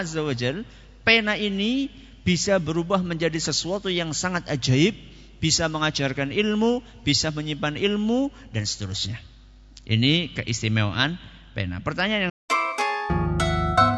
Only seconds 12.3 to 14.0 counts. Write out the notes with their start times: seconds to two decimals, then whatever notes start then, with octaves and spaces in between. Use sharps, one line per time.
12.50 E4 C5 D6
12.78 G#4 C#5 A5
13.10 G#1 D#2 F3
13.40 E5 F#5
13.77 G#2 B3 C5 E5 F#5